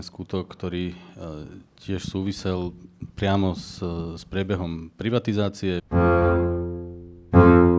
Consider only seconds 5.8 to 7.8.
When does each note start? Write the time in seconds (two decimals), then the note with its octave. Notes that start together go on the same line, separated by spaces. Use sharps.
5.92 F2
7.33 F2